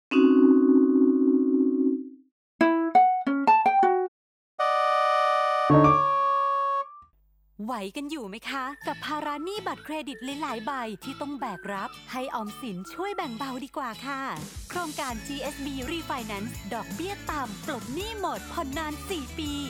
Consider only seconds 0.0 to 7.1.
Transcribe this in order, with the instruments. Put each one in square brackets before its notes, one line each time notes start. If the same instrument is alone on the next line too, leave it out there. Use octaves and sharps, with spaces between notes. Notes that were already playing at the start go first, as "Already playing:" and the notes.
[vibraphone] C4 C#4 D#4 F#4
[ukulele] E4
F#5
C#4
A5
G5
F#4
[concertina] D5 D#5 F#5
[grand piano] D3 D#4 [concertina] C#5
[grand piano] D6